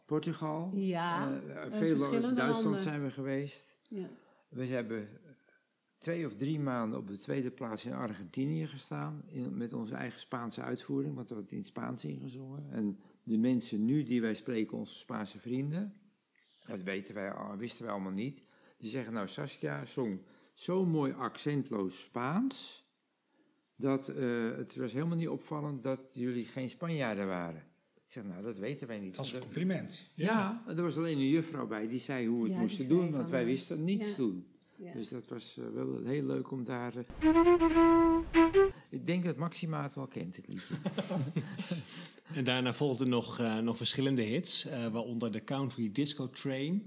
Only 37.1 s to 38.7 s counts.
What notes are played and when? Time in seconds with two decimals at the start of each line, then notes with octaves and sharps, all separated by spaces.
37.22 D#4
37.34 E4
37.44 F4
37.59 E4
37.69 D#4
37.74 E4
38.34 E4
38.54 G4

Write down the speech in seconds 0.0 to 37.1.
Portugal. Ja, Eh, eh, veel verschillende Duitsland landen. zijn we geweest. Ja. We hebben twee of drie maanden op de tweede plaats in Argentinië gestaan. In, met onze eigen Spaanse uitvoering, want we hadden het in het Spaans ingezongen. En de mensen nu die wij spreken, onze Spaanse vrienden, dat weten wij, wisten wij allemaal niet. Die zeggen, nou Saskia zong zo mooi accentloos Spaans, dat eh, het was helemaal niet opvallend dat jullie geen Spanjaarden waren. Ik zeg, nou dat weten wij niet. Het was een Dat- compliment. ja, er was alleen een juffrouw bij die zei hoe we het Ja, moesten doen, want wij eh, wisten niets ja. doen. Ja. Dus dat was eh, wel heel leuk om daar.